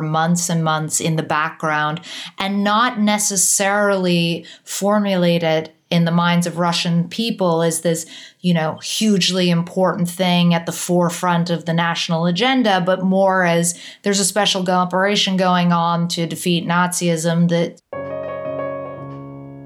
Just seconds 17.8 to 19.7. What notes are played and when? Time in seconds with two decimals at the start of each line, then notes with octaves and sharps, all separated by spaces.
17.93 F#2 C#3 C#5
18.10 D#5
18.23 D#5
18.28 C#5
18.45 F#2 C#3 D#5
18.59 C#5
18.85 C#5
18.97 C#2 C#3